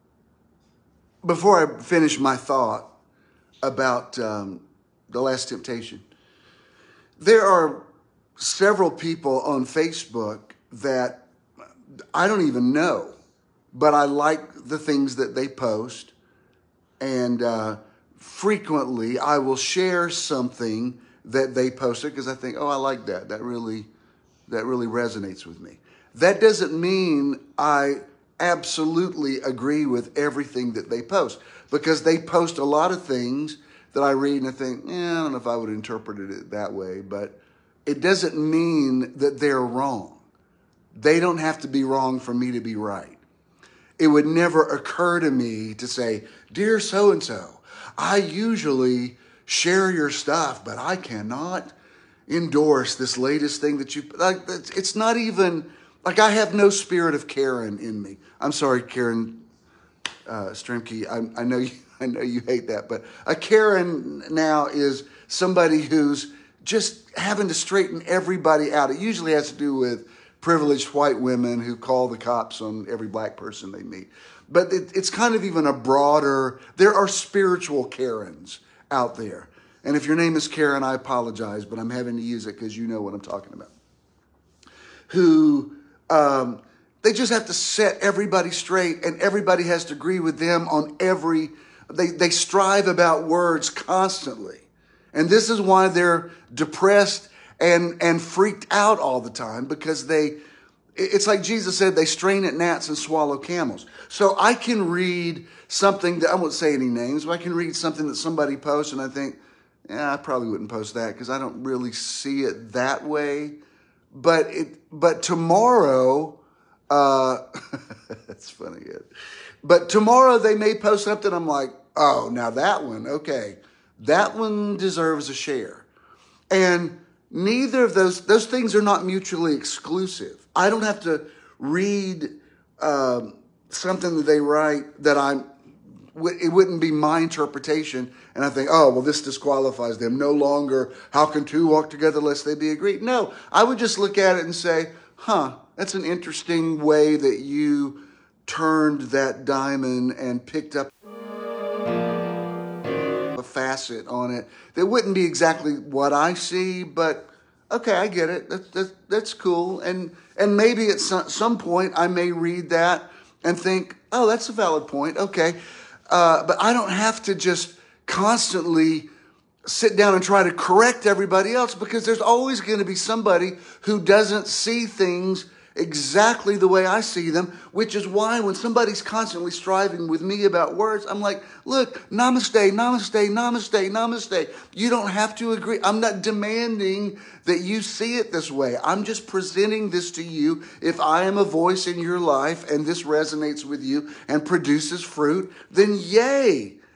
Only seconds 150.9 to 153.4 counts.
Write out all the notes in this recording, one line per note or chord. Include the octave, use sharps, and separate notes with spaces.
G#3 A#3 D5
F3 B3
D#3 C#4 F#4 C5 D5